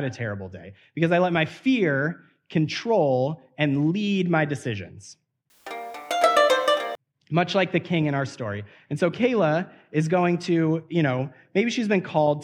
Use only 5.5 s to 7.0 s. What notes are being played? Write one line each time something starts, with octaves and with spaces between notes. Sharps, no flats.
G3 A#3
D3
F5
G3 A#3 E5
D5
D3 C5
D5
G3 A#3